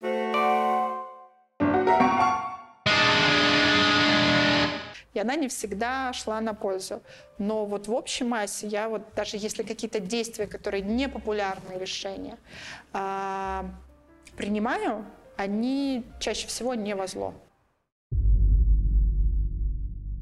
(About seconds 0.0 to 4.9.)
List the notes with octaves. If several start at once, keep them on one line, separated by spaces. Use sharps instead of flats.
A3 F#4 C5
C5 D5 F#5
F#1 D4
F#4
A#4 E5 F#5
C#2 A#5 C#6 D7
F5 F#5 A5 C#6 F6
G#3 D4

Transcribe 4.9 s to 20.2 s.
и она не всегда шла на пользу. Но вот в общей массе я вот даже если какие-то действия, которые не популярные решения, а, принимаю, они чаще всего не во зло.